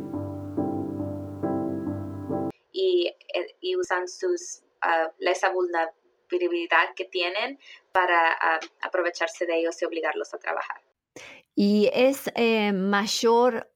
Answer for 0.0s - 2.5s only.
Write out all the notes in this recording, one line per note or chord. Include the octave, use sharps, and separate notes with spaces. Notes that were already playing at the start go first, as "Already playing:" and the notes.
Already playing: D3 G3 C4 E4
G2
D3 G3 C4 E4
G2
D3 G3 C4 E4
G2
D3 G3 C4 E4